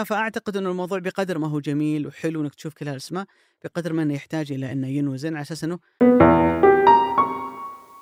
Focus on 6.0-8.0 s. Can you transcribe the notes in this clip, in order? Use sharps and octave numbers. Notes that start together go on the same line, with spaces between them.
B3
E2
G4
A#5
C#6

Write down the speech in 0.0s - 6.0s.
فأعتقد أنه الموضوع بقدر ما هو جميل وحلو أنك تشوف كل هالأسماء بقدر ما أنه يحتاج إلى أنه ينوزن على أساس أنه